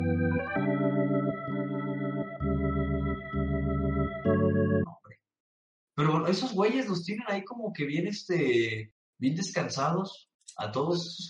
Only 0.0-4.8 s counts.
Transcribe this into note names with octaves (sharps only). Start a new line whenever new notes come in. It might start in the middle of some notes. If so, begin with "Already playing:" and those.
Already playing: F#2 E3 B3 G5
B4
C#5
D5
C#3 G3 D4 E5
C#3 G3 D4
D2 C#3 G3 E5
D2 C#3 G3
G2 D3 F#3 A3 C#5